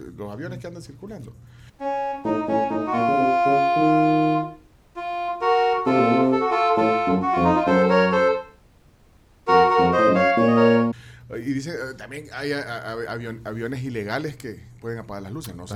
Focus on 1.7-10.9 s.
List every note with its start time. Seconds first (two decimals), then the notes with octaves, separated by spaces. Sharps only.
1.80 C#4
2.25 A2 D#4
2.48 A2 C#4
2.70 A2 D#4
2.87 F#4
2.92 A#2 F4
3.08 C#3
3.16 C3
3.46 C#3
3.76 D#3
4.96 F4
5.41 F#4 A#4
5.86 C3 F4 A4
5.99 A#2
6.12 C3
6.32 A4
6.41 F#4
6.50 F4 A4
6.76 A2 F4 A4
7.07 F#2
7.22 F#4
7.33 F2 F4
7.44 D#4
7.55 F4
7.66 F#2 A4 C5
7.89 A#4 C#5
8.12 A4 C5
9.47 F2 F#4 A#4
9.70 F#4 A#4
9.78 F2
9.93 A2 C5 D#5
10.08 F#2
10.15 C#5 F5
10.37 A#2 C#5
10.47 D#5
10.56 A#4 C#5